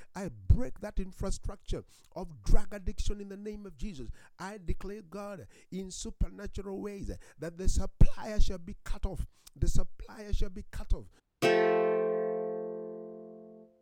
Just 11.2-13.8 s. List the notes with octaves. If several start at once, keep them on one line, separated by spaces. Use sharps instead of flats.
F3 A3 G4 A4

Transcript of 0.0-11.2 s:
I break that infrastructure of drug addiction in the name of Jesus. I declare, God, in supernatural ways that the supplier shall be cut off. The supplier shall be cut off.